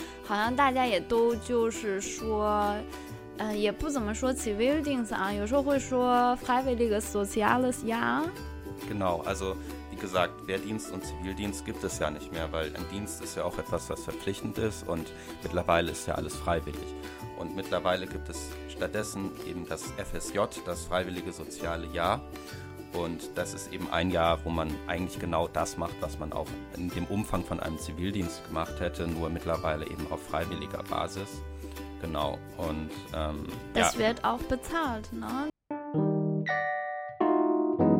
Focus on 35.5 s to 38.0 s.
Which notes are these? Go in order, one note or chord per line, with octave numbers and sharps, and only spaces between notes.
D4
D#3 G3
D5 F#5 A#6 B6
A3 D#4 F4 F#4
F#2 E3 F#3 G#3 B3 D#4